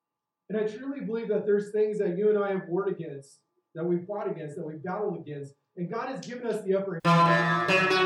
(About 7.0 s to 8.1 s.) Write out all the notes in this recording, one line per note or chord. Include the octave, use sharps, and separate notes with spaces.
E3
A#2
F#3
F#4